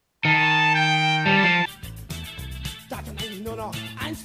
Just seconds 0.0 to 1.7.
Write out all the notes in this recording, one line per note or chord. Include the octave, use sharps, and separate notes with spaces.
D#3 A5
G5
G3 A5
F3